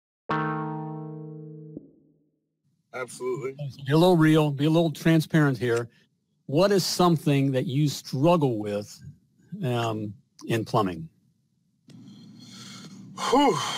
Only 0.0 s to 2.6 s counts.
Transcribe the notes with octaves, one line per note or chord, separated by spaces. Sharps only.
D#3 A3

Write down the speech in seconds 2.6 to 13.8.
Absolutely. Be a little real, be a little transparent here. What is something that you struggle with um, in plumbing? Whew.